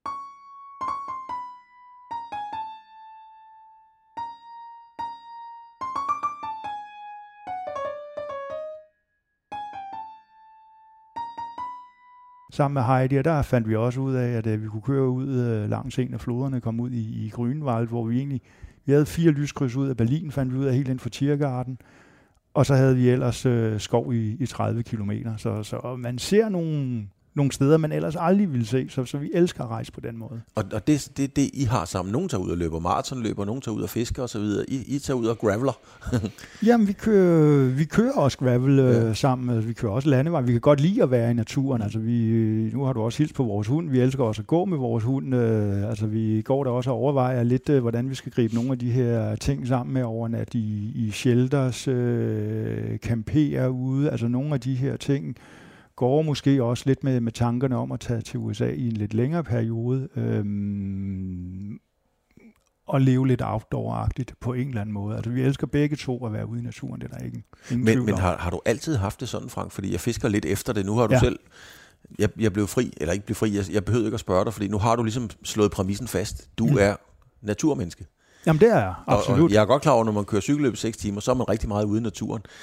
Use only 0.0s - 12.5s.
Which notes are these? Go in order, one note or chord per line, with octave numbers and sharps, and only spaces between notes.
C#6
C6
C#6
C6
B5
A#5
G#5
A5
A#5
A#5
C6
C#6
D6
D6
A5
G#5
F#5
D5
C#5
D5
D5
C#5
D#5
G#5
G5
A5
A#5
A#5
B5